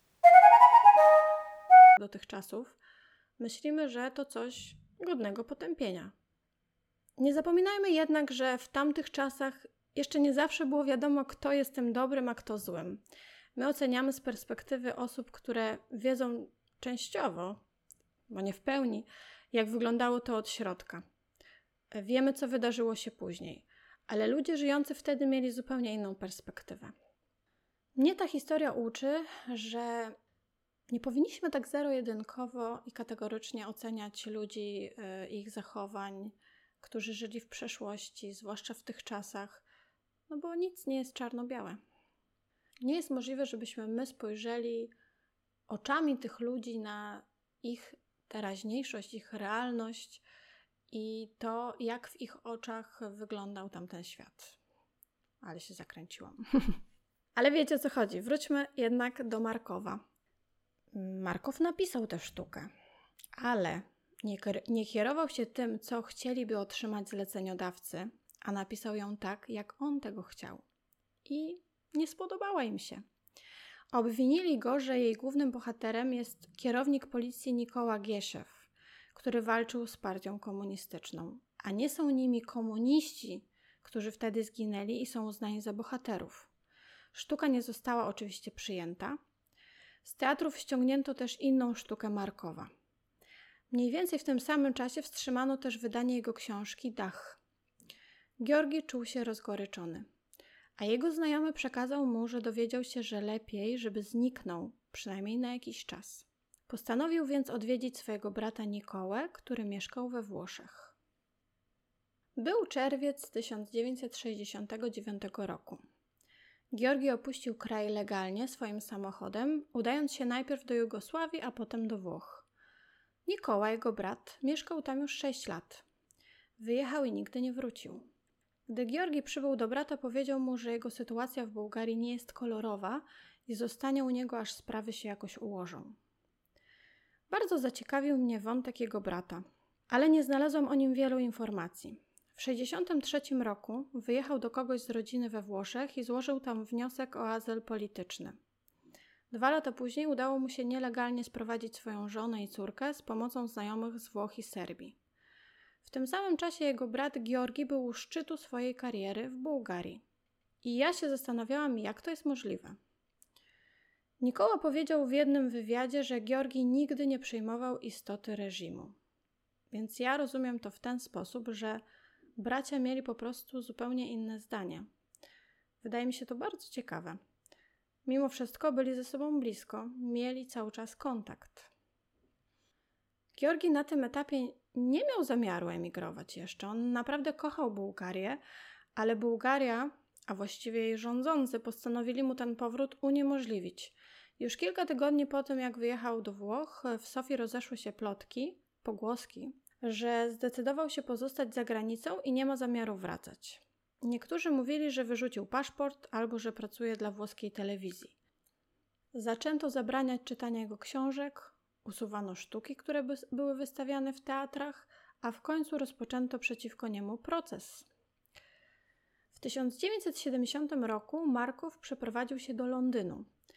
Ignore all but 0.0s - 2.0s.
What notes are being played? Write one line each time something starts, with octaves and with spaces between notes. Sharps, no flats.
F5
F#5
G#5
A#5
B5
A#5
G#5
D#5
F#5